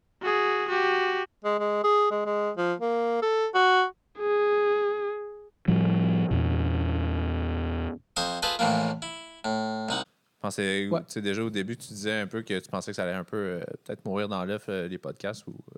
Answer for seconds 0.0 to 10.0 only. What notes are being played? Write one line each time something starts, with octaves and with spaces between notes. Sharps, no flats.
F#4 G#4
F#4 G4
G#3
G#3
G#4
G#3
G#3
F3
A#3
A4
F#4
G#4
A2 F3 G3
E2 A#2
F2 C5 D#5 C#6 D#6
F4 G#4 A4 B4 C5 D#5
A1 A2 E3 F3 A#3
E4
A2
C2 D#4 F#5